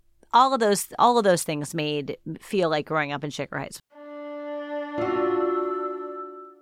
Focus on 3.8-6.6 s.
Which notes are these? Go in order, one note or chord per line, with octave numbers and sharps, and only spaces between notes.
D4
F4 F#4 E6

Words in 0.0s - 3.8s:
all of those all of those things made feel like growing up in Shaker Heights